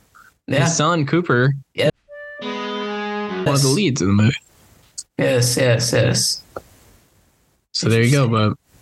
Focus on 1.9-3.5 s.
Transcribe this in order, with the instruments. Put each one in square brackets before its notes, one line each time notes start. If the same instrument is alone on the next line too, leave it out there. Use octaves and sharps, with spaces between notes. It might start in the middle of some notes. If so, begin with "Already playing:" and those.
[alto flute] D5
[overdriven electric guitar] G#3 [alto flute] B3
[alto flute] G#5
[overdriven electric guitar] F#2 [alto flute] F#4